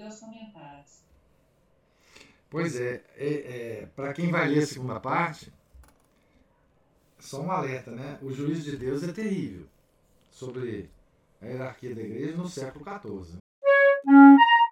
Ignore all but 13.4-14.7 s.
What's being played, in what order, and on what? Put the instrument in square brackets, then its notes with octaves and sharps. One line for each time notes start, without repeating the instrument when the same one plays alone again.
[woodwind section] C#5
C#4
A#5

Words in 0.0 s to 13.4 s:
aos comentários. Pois é, é, é para quem vai ler a segunda parte, só um alerta, né? O juízo de Deus é terrível sobre a hierarquia da igreja no século XIV,